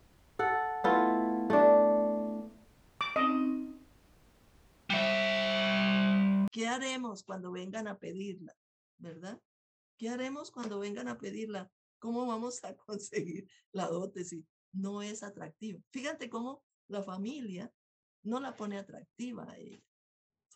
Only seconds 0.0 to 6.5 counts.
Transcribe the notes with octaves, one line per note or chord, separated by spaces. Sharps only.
A4 F#5
A3 B3 E4 F4
A3 D4
D6
C4 C#4 D#4 D#5
G3 E5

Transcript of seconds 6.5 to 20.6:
¿Qué haremos cuando vengan a pedirla? ¿Verdad? ¿Qué haremos cuando vengan a pedirla? ¿Cómo vamos a conseguir la dote si no es atractiva? Fíjate cómo la familia no la pone atractiva a ella.